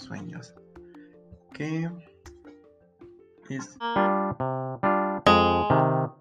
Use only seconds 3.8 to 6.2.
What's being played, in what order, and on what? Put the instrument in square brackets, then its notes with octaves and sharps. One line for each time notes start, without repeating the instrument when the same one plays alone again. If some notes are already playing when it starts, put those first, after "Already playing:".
Already playing: [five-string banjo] A#3
[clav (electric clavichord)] G3 D4 F4
C3
G3 D4 F4
[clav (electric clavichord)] F2 [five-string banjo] G#3
[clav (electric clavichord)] C3 D#3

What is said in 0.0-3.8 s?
sueños, que es,